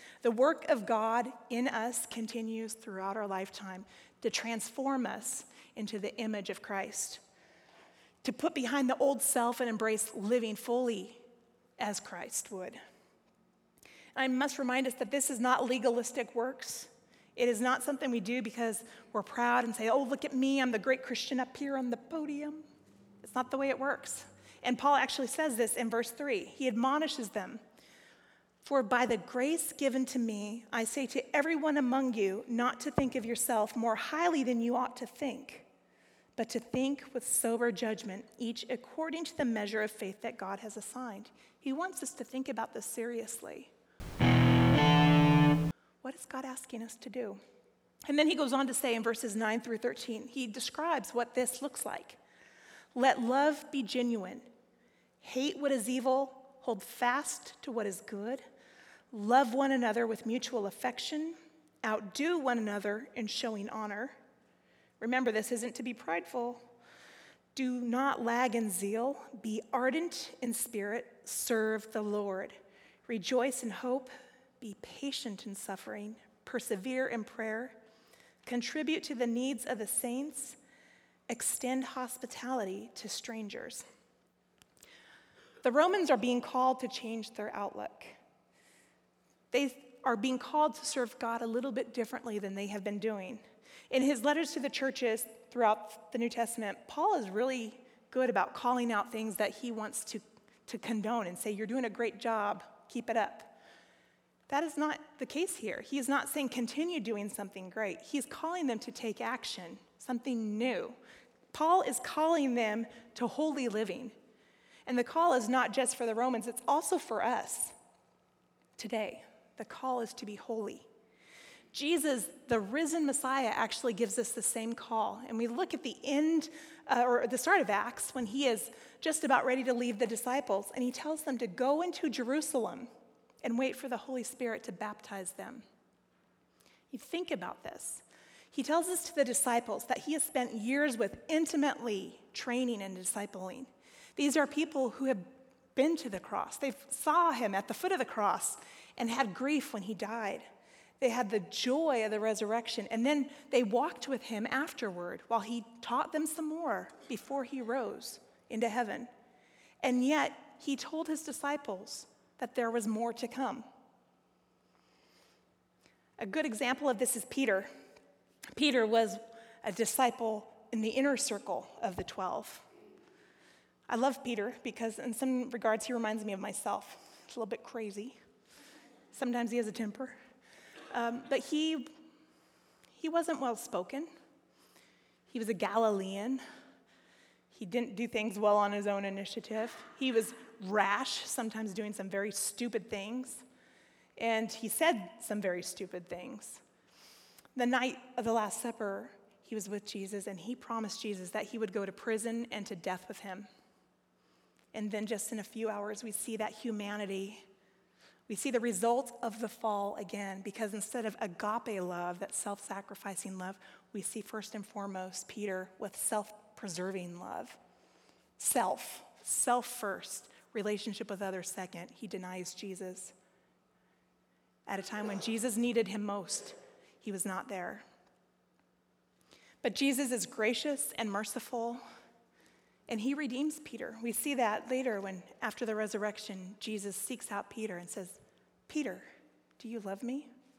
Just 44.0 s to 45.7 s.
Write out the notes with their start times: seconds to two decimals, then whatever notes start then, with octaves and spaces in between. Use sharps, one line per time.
44.21 E2 B2 E3
44.74 E3 D4 A4